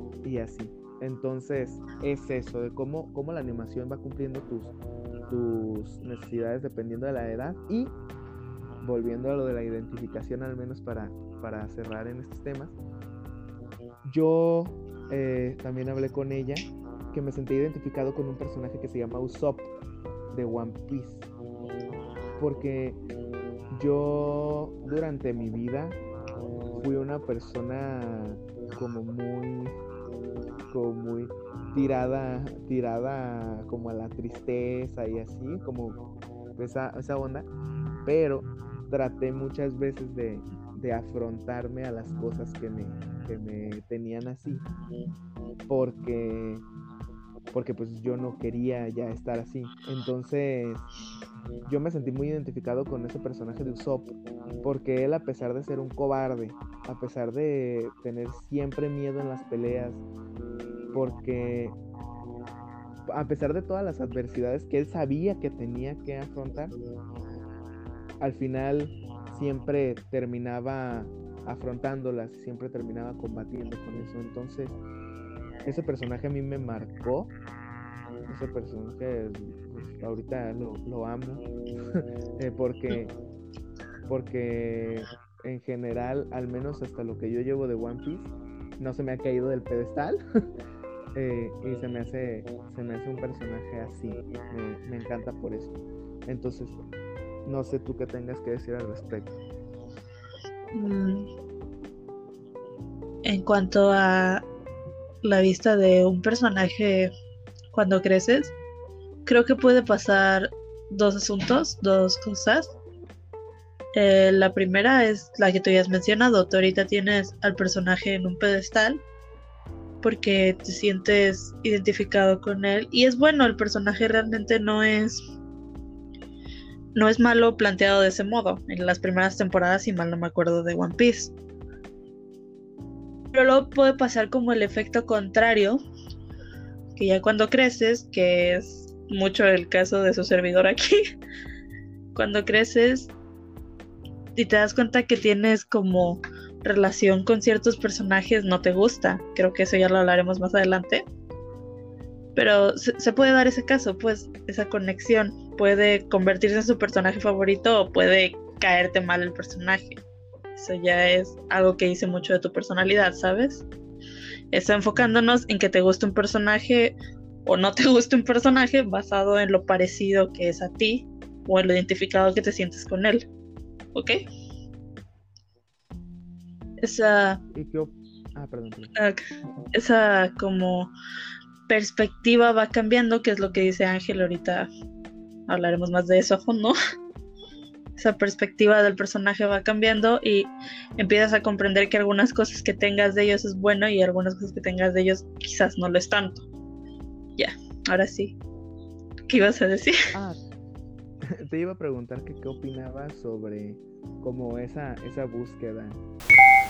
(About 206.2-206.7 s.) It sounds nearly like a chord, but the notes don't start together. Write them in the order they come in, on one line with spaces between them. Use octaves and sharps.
C#7 C7 G5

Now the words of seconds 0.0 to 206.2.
y así. Entonces es eso, de cómo, cómo la animación va cumpliendo tus, tus necesidades dependiendo de la edad y volviendo a lo de la identificación, al menos para, para cerrar en estos temas, yo eh, también hablé con ella que me sentí identificado con un personaje que se llama Usopp de One Piece. Porque yo durante mi vida fui una persona como muy como muy tirada tirada como a la tristeza y así como esa, esa onda pero traté muchas veces de, afrontarme a las cosas que me, me tenían así, porque, porque pues yo no quería ya estar así. Entonces yo me sentí muy identificado con ese personaje de Usopp, porque él a pesar de ser un cobarde, a pesar de tener siempre miedo en las peleas, porque a pesar de todas las adversidades que él sabía que tenía que afrontar, al final siempre terminaba afrontándolas, siempre terminaba combatiendo con eso. Entonces, ese personaje a mí me marcó. Ese personaje pues, ahorita lo, amo. Eh, porque, porque en general, al menos hasta lo que yo llevo de One Piece, no se me ha caído del pedestal. Eh, y se me hace se me hace un personaje así me, me encanta por eso entonces no sé tú qué tengas que decir al respecto. Mm. En cuanto a la vista de un personaje cuando creces, creo que puede pasar dos asuntos, dos cosas. Eh, la primera es la que tú ya has mencionado. Tú ahorita tienes al personaje en un pedestal porque te sientes identificado con él. Y es bueno, el personaje realmente no es no es malo planteado de ese modo. En las primeras temporadas, si mal no me acuerdo de One Piece. Pero luego puede pasar como el efecto contrario, que ya cuando creces, que es mucho el caso de su servidor aquí, cuando creces y te das cuenta que tienes como relación con ciertos personajes, no te gusta. Creo que eso ya lo hablaremos más adelante. Pero se, puede dar ese caso, pues, esa conexión. Puede convertirse en su personaje favorito o puede caerte mal el personaje. Eso ya es algo que dice mucho de tu personalidad, ¿sabes? Está enfocándonos en que te guste un personaje o no te guste un personaje basado en lo parecido que es a ti o en lo identificado que te sientes con él. ¿Ok? Esa. Ah, perdón. Esa como perspectiva va cambiando, que es lo que dice Ángel ahorita. Hablaremos más de eso a fondo. esa perspectiva del personaje va cambiando y empiezas a comprender que algunas cosas que tengas de ellos es bueno y algunas cosas que tengas de ellos quizás no lo es tanto. Ya, ahora sí. ¿Qué ibas a decir? Ah, te iba a preguntar que qué opinabas sobre como esa, esa búsqueda